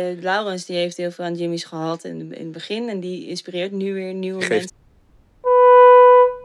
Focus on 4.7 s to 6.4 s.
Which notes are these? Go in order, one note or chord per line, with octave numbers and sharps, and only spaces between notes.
B4